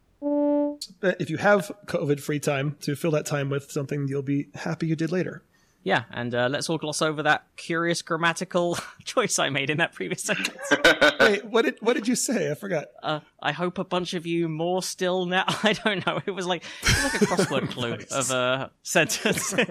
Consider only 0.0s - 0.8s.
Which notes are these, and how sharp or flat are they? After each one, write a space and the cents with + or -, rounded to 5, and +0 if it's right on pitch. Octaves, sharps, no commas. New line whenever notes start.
D4 -15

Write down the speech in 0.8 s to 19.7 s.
if you have COVID free time, to fill that time with something you'll be happy you did later. Yeah, and uh, let's all gloss over that curious grammatical choice I made in that previous sentence. Wait, what did what did you say? I forgot. Uh, I hope a bunch of you more still now. I don't know. It was like it was like a crossword clue of a sentence.